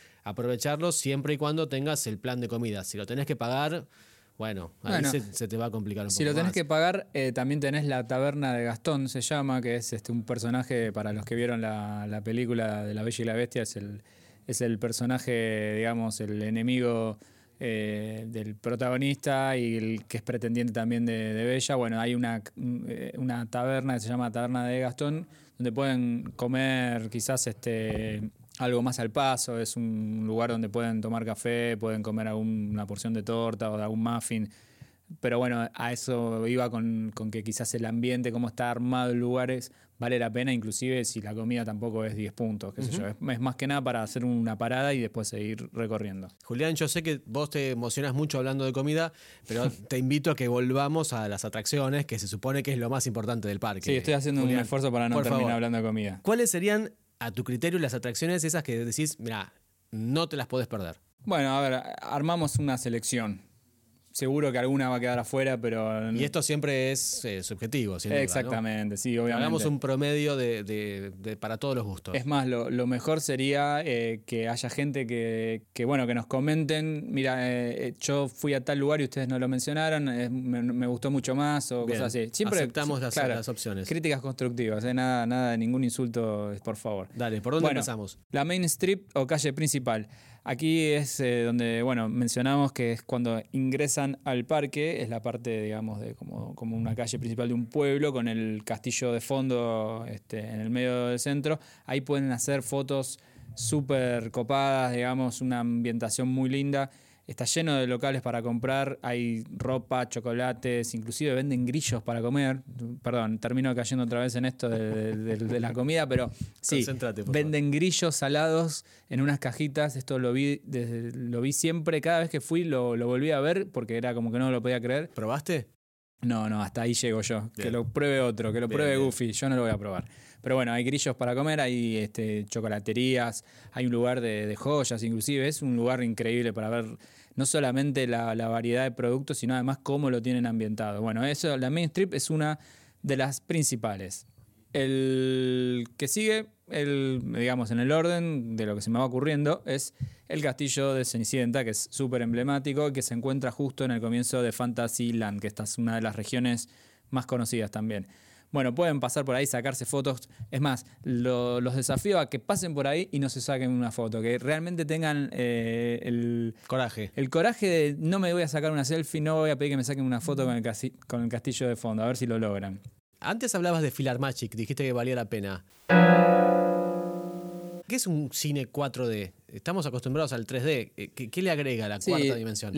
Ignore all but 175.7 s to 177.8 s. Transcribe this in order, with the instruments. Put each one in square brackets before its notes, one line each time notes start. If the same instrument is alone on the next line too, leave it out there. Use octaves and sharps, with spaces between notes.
[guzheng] F3 F#3 D4 B4 G#5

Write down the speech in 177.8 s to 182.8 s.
¿Qué es un cine 4D? Estamos acostumbrados al 3D. Eh, ¿Qué, qué le agrega la Sí, cuarta dimensión?